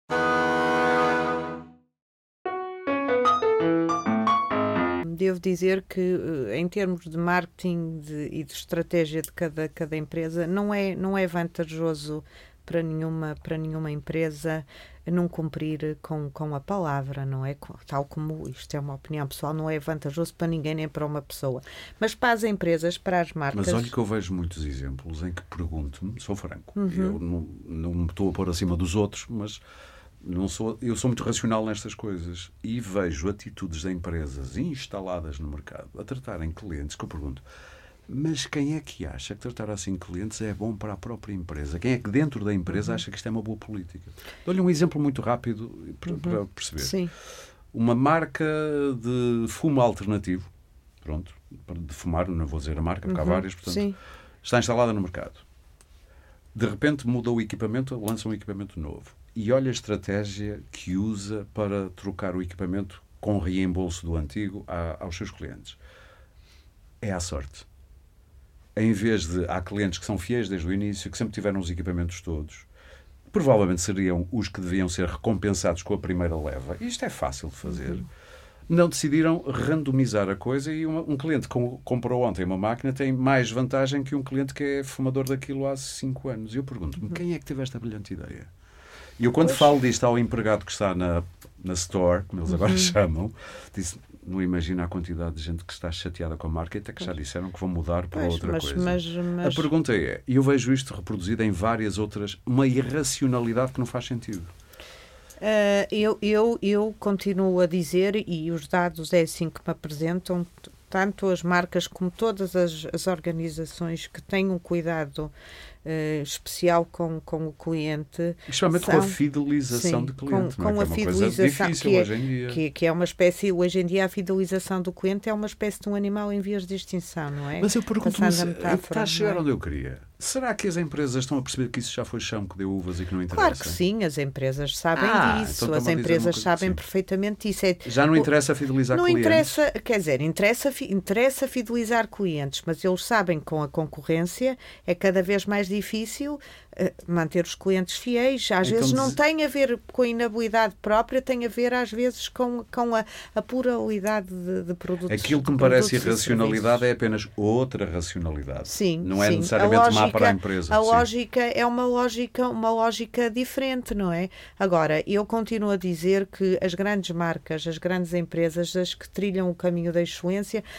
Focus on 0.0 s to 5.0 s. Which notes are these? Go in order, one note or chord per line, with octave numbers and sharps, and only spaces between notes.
E2 D#3 B3
F#4
C#4
B3
D#6
A4
E3
D6
A2
C#6
G#1
F2